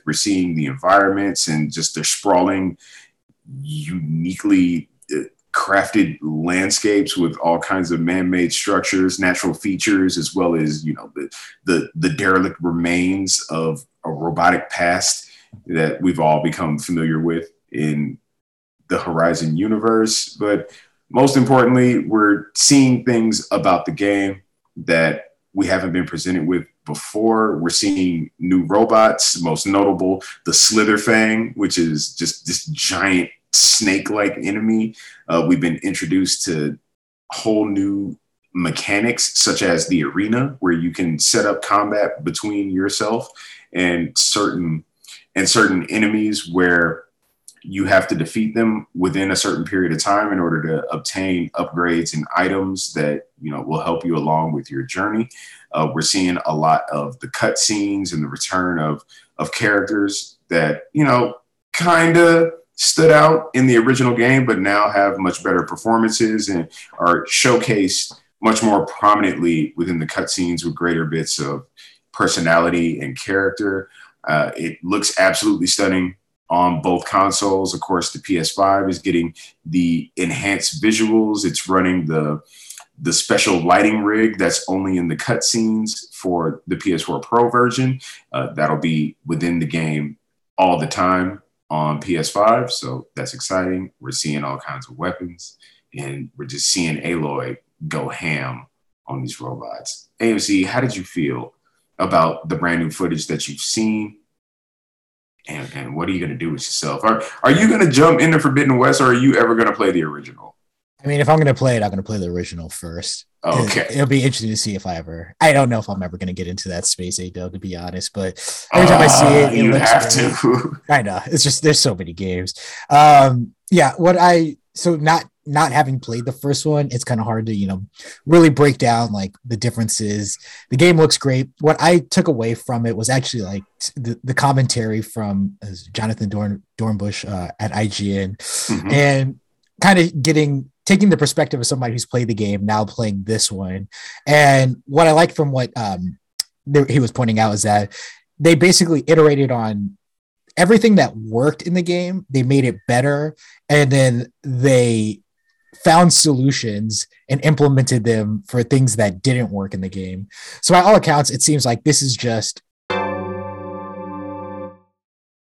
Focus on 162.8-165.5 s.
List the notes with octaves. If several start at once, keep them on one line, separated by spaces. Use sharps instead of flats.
G2 F#3 C5 A5 D6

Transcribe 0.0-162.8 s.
We're seeing the environments and just the sprawling, uniquely uh, crafted landscapes with all kinds of man-made structures, natural features, as well as you know the the, the derelict remains of a robotic past that we've all become familiar with in the Horizon universe. But most importantly, we're seeing things about the game that we haven't been presented with before. We're seeing new robots, most notable the Slitherfang, which is just this giant snake-like enemy. Uh, we've been introduced to whole new mechanics, such as the arena, where you can set up combat between yourself and certain and certain enemies, where you have to defeat them within a certain period of time in order to obtain upgrades and items that you know will help you along with your journey. Uh, we're seeing a lot of the cutscenes and the return of of characters that you know kind of stood out in the original game, but now have much better performances and are showcased much more prominently within the cutscenes with greater bits of personality and character. Uh, it looks absolutely stunning on both consoles. Of course, the PS5 is getting the enhanced visuals. It's running the the special lighting rig that's only in the cutscenes for the PS4 Pro version. Uh, that'll be within the game all the time on PS5. So that's exciting. We're seeing all kinds of weapons, and we're just seeing Aloy go ham on these robots. AMC, how did you feel about the brand new footage that you've seen? And, and what are you going to do with yourself? Are are you going to jump into Forbidden West, or are you ever going to play the original? I mean, if I'm going to play it, I'm going to play the original first. Okay, it, will be interesting to see if I ever. I don't know if I'm ever going to get into that space Ado, to be honest. But every time uh, I see it, it you have to. I know it's just there's so many games. Um, yeah, what I so not not having played the first one, it's kind of hard to, you know, really break down like the differences. The game looks great. What I took away from it was actually like the, the commentary from uh, Jonathan Dorn, Dornbush uh, at IGN mm-hmm. and kind of getting taking the perspective of somebody who's played the game now playing this one. And what I like from what um, he was pointing out is that they basically iterated on everything that worked in the game they made it better and then they found solutions and implemented them for things that didn't work in the game. So by all accounts, it seems like this is just